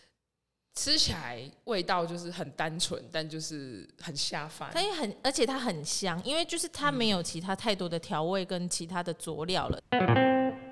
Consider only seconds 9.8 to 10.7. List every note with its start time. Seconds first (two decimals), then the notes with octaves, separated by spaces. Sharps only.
9.92 B3
10.00 F#3
10.08 A#2
10.16 C4